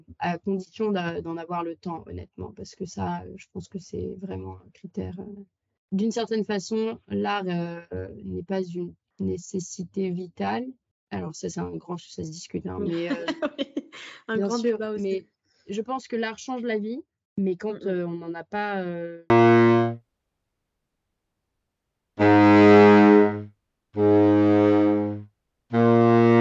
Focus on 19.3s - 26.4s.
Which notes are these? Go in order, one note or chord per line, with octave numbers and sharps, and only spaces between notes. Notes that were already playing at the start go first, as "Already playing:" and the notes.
Already playing: A#2
G#2
G#2
A#2